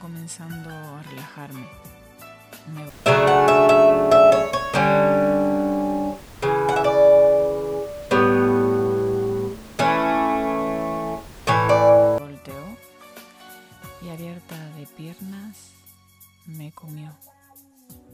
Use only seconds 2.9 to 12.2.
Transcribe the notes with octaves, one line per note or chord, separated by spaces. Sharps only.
C#3 F#3 A3 D4 E5
F#5
E5
E5
E5
C#5
C#5
D3 G3 C#4
C#3 E3
F#5
E5
D5
A2 G3 B3 C#5
E3 A3 C#4
A2 E3 C#5
D5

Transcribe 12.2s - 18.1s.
volteó y abierta de piernas me comió.